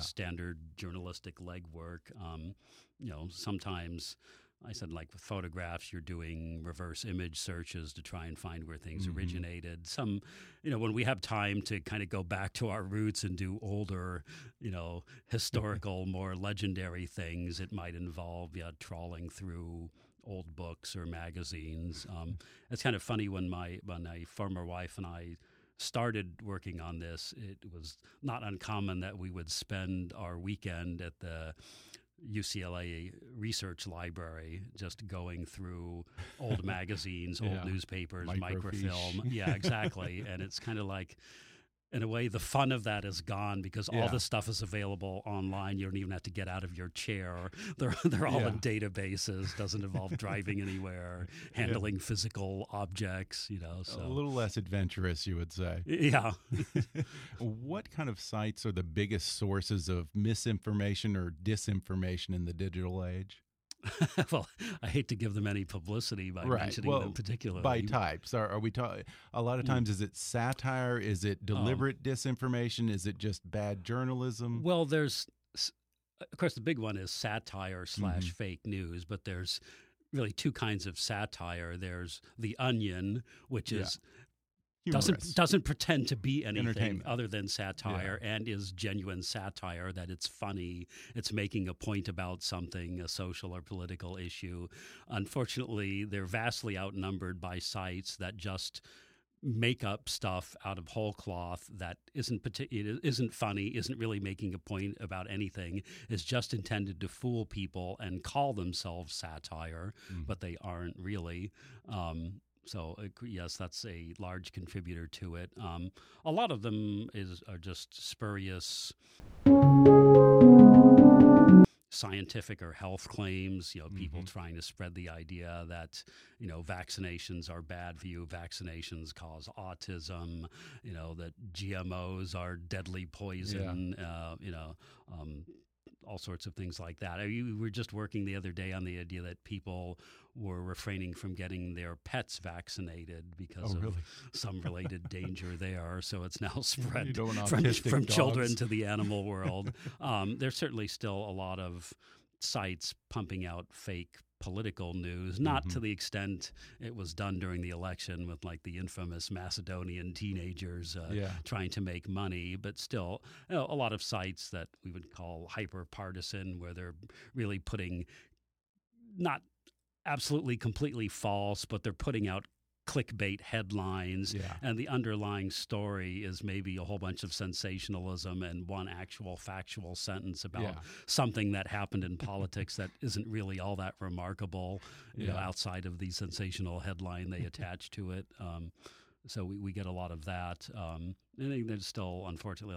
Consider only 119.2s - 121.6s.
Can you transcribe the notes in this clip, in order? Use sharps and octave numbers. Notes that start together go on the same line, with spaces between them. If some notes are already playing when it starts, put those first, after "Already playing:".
C#4
C#3
G#4
C5
B3
G#3
C4
D4
D4
D#4
F#3